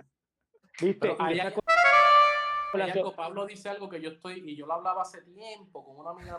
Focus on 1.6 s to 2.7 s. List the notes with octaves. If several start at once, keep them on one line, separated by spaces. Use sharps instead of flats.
E5
F5
C#5
D5